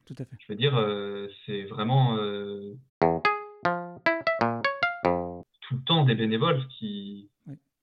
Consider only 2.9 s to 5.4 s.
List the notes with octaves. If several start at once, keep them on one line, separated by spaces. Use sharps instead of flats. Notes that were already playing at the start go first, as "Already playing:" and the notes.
E2
G#4
F3
E4
E5
A#2
C#5
F5
F2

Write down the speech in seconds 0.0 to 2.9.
Tout à fait. Je veux dire, euh, c'est vraiment euh,